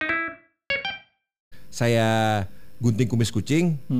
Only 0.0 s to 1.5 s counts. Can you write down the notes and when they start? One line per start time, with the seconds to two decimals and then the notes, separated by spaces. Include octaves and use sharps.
0.01 D#4
0.09 E4
0.70 C#5
0.85 G5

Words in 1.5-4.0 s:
saya gunting kumis kucing, Hmm.